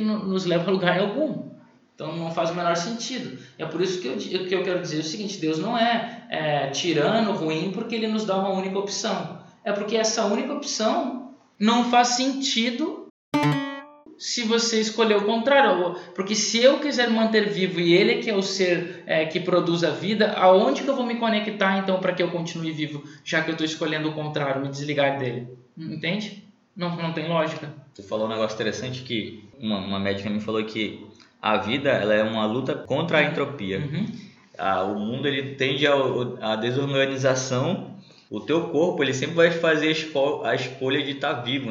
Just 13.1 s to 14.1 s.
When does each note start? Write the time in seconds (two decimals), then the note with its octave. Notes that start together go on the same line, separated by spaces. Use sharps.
13.34 D4
13.43 D3
13.52 C#4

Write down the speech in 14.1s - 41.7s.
se você escolher o contrário. Porque se eu quiser manter vivo e Ele é que é o ser é, que produz a vida, aonde que eu vou me conectar então para que eu continue vivo, já que eu estou escolhendo o contrário, me desligar dele? Entende? Não, não tem lógica. Tu falou um negócio interessante que uma, uma médica me falou que a vida ela é uma luta contra a entropia. Uhum. Ah, o mundo ele tende a, desorganização. O teu corpo ele sempre vai fazer a, esco a escolha de estar tá vivo,